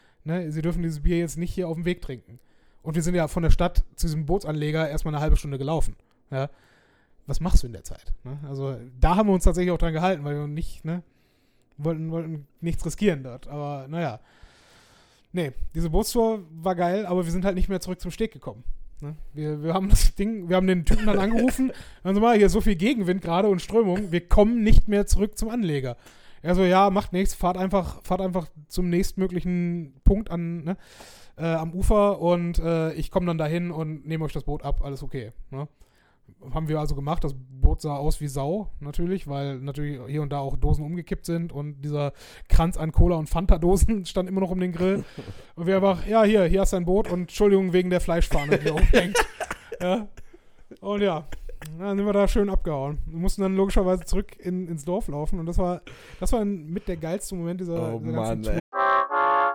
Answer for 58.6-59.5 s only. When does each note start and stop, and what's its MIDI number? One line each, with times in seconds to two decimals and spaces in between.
58.75 59.00 60
58.75 59.00 64
58.75 59.00 67
58.75 59.00 73
59.11 59.49 62
59.11 59.49 65
59.11 59.49 68
59.11 59.49 73
59.11 59.49 77